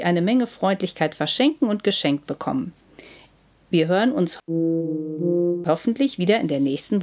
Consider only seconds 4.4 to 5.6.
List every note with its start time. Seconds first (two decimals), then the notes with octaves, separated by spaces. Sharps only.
4.49 E3
4.84 D#3
5.19 F3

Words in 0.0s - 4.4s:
eine Menge Freundlichkeit verschenken und geschenkt bekommen. Wir hören uns